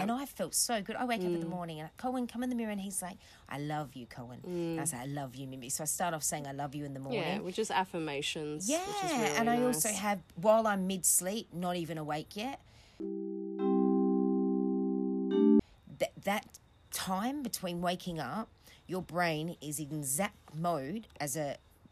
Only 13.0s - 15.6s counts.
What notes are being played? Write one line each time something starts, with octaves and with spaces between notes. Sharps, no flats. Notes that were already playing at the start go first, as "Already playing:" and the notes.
Already playing: G3 E4 G4
G3 C4 E4 G4
A3 D4 G4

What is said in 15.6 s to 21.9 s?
that that time between waking up, your brain is in zap mode as a